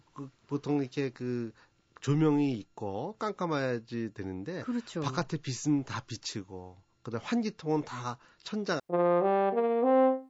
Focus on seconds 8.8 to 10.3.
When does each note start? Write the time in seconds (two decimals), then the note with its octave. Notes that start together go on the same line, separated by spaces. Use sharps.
8.90 F3
9.22 G3
9.52 A#3
9.83 C4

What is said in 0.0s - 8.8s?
그, 보통 이렇게 그 조명이 있고 깜깜해야지 되는데 그렇죠. 바깥에 빛은 다 비치고 그다음 환기통은 다 천장